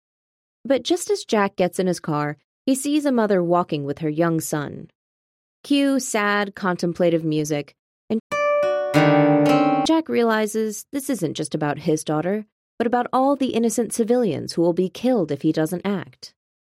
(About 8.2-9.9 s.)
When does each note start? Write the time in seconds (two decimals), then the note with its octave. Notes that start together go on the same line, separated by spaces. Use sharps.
8.32 D5
8.63 F#4
8.94 D3 D#3 G3 A3
9.46 C4 C#4